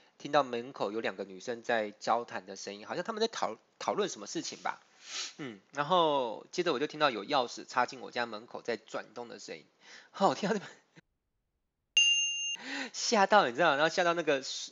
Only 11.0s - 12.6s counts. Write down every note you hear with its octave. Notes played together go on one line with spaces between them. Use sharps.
F7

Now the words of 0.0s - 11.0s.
听到门口有两个女生在交谈的声音，好像他们在讨讨论什么事情吧。嗯，然后接着我就听到有钥匙插进我家门口在转动的声音。好，我听到那